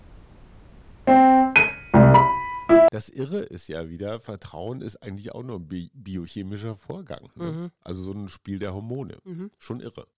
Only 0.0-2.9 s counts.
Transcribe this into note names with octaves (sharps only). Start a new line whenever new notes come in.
C4
D#7
C2
B5
E4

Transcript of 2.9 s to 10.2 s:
Das Irre ist ja wieder, Vertrauen ist eigentlich auch nur ein bi biochemischer Vorgang. Ne? Mhm. Also so ein Spiel der Hormone. Mhm. Schon irre.